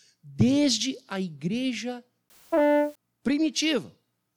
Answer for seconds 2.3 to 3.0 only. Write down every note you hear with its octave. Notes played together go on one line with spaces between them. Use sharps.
E4
D4